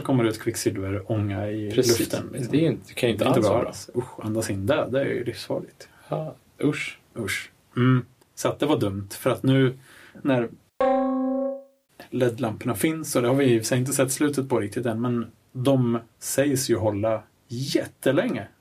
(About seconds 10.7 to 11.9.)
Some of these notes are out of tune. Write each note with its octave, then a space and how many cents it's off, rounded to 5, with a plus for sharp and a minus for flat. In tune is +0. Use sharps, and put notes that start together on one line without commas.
C4 -10 C#5 -20